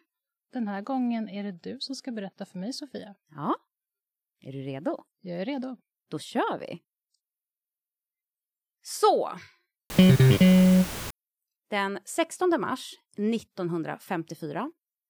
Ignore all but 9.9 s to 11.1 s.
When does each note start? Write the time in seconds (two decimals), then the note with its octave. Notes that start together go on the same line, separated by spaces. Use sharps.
9.98 F#3
10.09 C3
10.20 C3
10.30 G2
10.41 F#3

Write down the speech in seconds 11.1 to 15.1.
Den 16 mars 1954